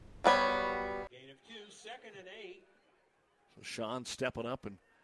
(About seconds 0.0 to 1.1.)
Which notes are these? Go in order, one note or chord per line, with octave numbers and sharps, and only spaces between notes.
F#3 G3 B3 C#5